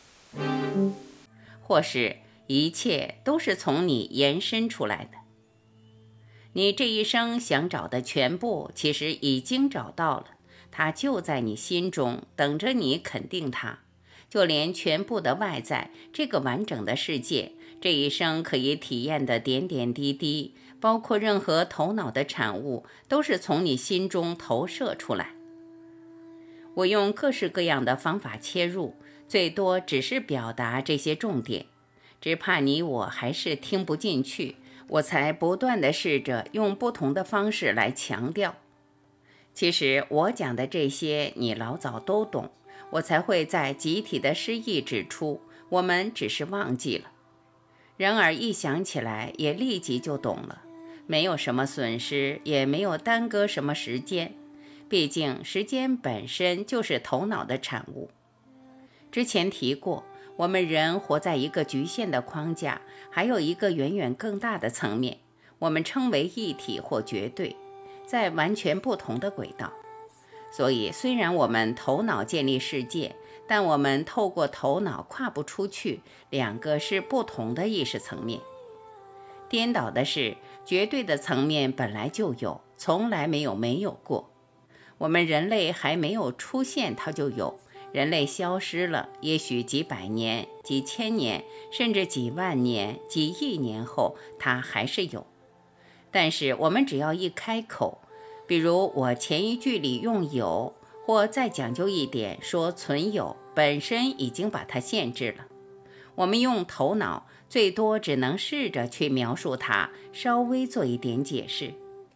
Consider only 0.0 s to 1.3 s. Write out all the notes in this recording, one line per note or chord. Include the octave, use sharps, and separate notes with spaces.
D3 G#3 C4 G4
G3